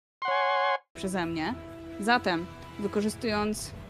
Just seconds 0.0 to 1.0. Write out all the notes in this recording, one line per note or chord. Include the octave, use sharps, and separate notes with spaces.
C#5 F#5 G#5 C6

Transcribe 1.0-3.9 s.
przeze mnie. Zatem, wykorzystując